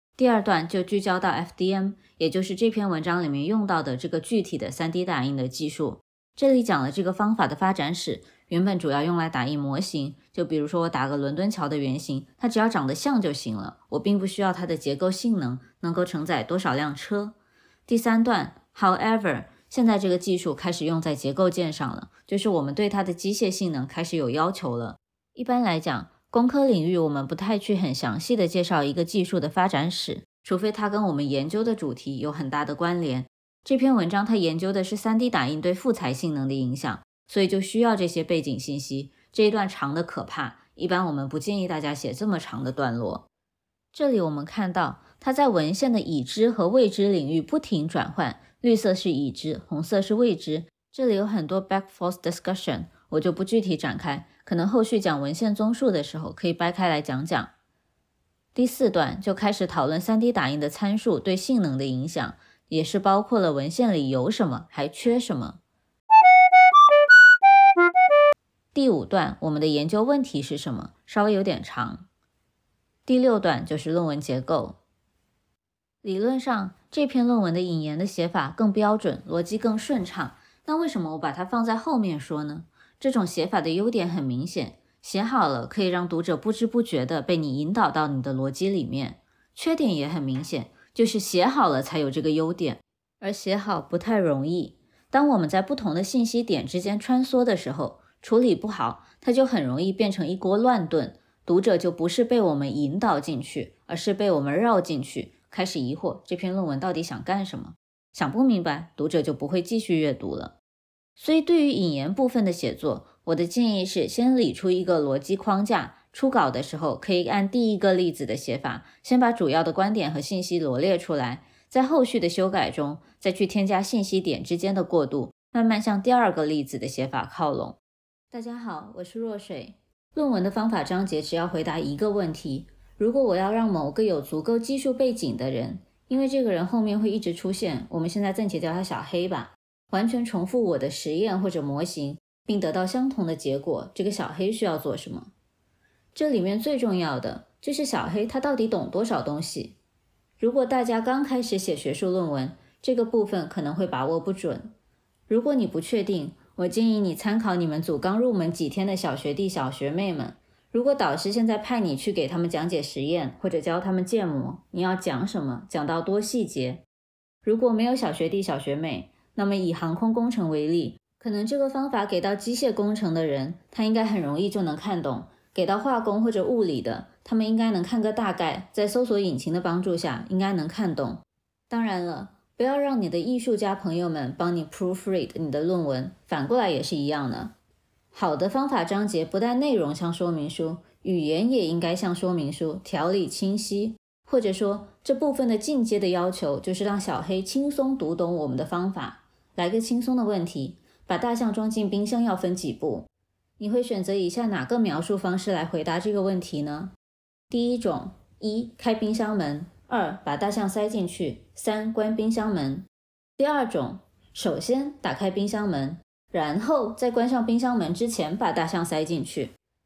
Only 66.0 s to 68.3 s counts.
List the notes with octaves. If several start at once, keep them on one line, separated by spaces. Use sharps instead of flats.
A5
F#5
F#5
D6
D5
F#6
G5
F4
F#5
D5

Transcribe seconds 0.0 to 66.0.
第二段就聚焦到 FDM，也就是这篇文章里面用到的这个具体的 3D 打印的技术。这里讲了这个方法的发展史，原本主要用来打印模型，就比如说我打个伦敦桥的原型，它只要长得像就行了，我并不需要它的结构性能能够承载多少辆车。第三段，However，现在这个技术开始用在结构件上了，就是我们对它的机械性能开始有要求了。一般来讲，工科领域我们不太去很详细的介绍一个技术的发展史，除非它跟我们研究的主题有很大的关联。这篇文章它研究的是 3D 打印对复材性能的影响，所以就需要这些背景信息。这一段长的可怕，一般我们不建议大家写这么长的段落。这里我们看到它在文献的已知和未知领域不停转换，绿色是已知，红色是未知。这里有很多 back forth discussion，我就不具体展开，可能后续讲文献综述的时候可以掰开来讲讲。第四段就开始讨论 3D 打印的参数对性能的影响，也是包括了文献里有什么，还缺什么。